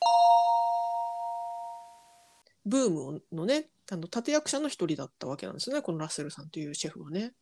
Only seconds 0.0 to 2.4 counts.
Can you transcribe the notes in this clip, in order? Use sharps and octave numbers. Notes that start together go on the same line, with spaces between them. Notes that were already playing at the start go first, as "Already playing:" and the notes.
F5 A#5